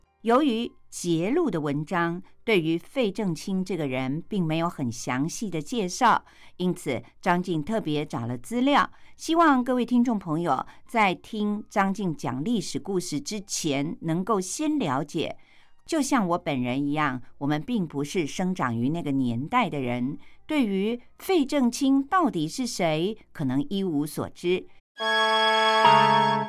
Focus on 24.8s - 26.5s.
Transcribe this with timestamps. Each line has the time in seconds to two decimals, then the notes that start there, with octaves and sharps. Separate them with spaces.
25.01 A3 C#6 G#6
25.84 C#2 G#4 A#5